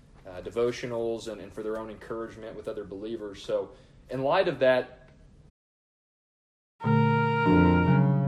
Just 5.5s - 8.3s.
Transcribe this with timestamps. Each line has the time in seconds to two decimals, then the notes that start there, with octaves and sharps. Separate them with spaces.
6.84 A#2 D3 A3 A#4
7.46 F2 F3 D4 F#4
7.88 C#3 F#3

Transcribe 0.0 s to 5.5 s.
uh, devotionals and, and for their own encouragement with other believers. So, in light of that,